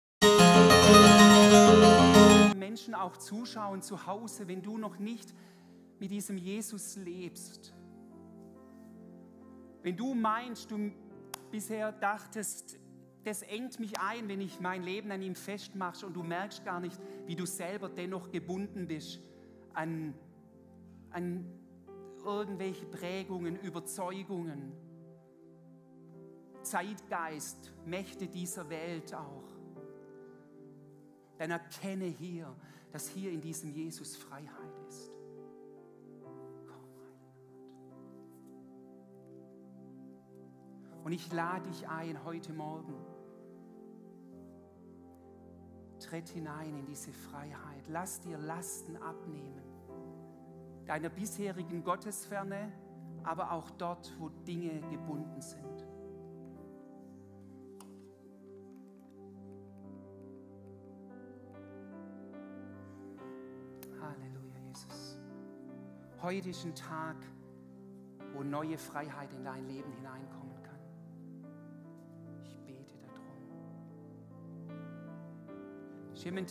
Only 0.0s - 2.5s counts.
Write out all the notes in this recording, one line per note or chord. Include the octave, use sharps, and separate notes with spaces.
G#3 A#5
F3 G#5
F2
F2 D#5
G#3 C5
D#5
F3 G#5
G#3 A#5
G#3 A#5
G#5
G#3 F5
F2
F3
F2
G#3 A#5
G#5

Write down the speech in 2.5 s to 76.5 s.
Menschen auch zuschauen zu Hause, wenn du noch nicht mit diesem Jesus lebst, wenn du meinst, du bisher dachtest, das engt mich ein, wenn ich mein Leben an ihm festmache und du merkst gar nicht, wie du selber dennoch gebunden bist an, an irgendwelche Prägungen, Überzeugungen, Zeitgeist, Mächte dieser Welt auch, dann erkenne hier, dass hier in diesem Jesus Freiheit ist. Und ich lade dich ein heute Morgen. Tritt hinein in diese Freiheit. Lass dir Lasten abnehmen. Deiner bisherigen Gottesferne, aber auch dort, wo Dinge gebunden sind. Heute ist ein Tag, wo neue Freiheit in dein Leben hineinkommen kann. Jemand